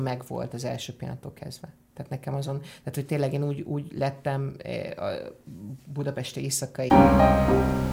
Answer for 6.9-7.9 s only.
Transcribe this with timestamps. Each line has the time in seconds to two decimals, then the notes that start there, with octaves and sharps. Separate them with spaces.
6.91 C#2 C3 G3 C#4 G5 A#5
7.19 D#5 G5
7.48 C2 C3 G3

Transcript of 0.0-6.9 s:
megvolt az első pillanattól kezdve. Tehát nekem azon, tehát hogy tényleg én úgy, úgy lettem a budapesti éjszakai